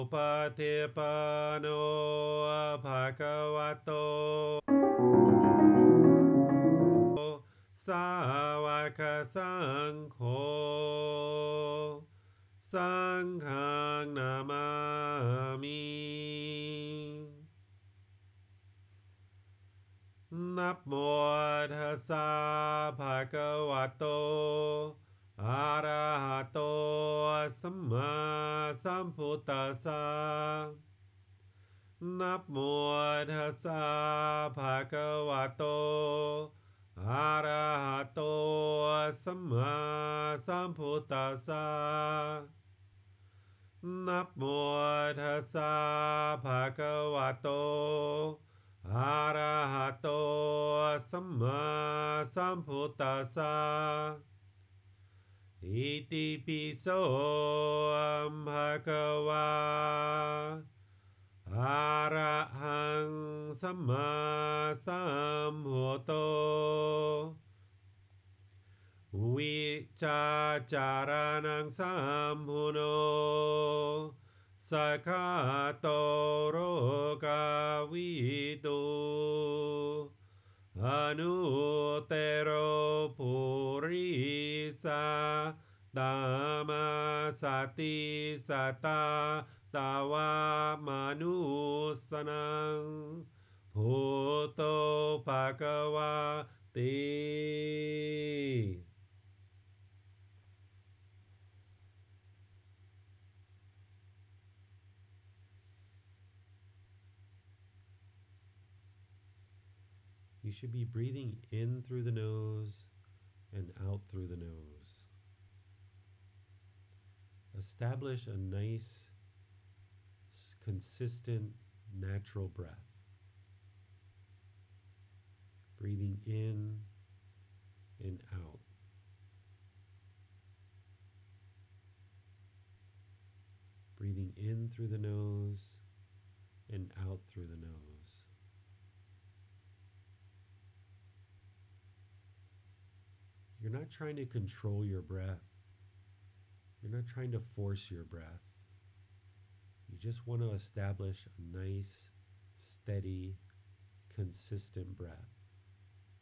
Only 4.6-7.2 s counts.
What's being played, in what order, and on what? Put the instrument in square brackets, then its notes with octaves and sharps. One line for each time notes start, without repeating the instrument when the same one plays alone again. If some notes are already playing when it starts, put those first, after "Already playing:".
[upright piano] C#4
G4
B2
C#2
C#2
C#2
D#4
B2
E3
C#4
C#4
C#3
C#4
E3
A#2
A#2